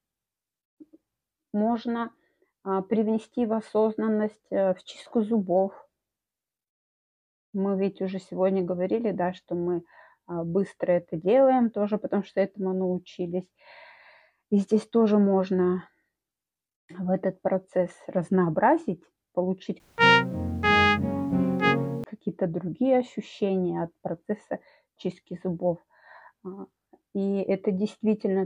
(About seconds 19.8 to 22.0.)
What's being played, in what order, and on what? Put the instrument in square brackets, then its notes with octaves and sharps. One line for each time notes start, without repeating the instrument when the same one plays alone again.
[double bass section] C3 F#3 C4 [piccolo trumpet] A#4
[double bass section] F2 D#3 A#3
[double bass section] F#2 D#3 G#3 [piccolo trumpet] G#4
[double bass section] C#3 F#3 A#3 C#4
C3 F#3 C4
[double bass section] C#3 F3 A#3 C#4 [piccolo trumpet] G#4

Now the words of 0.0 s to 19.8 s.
Можно а, привнести в осознанность, э, в чистку зубов. Мы ведь уже сегодня говорили, да, что мы а, быстро это делаем тоже, потому что этому научились. И здесь тоже можно в этот процесс разнообразить, получить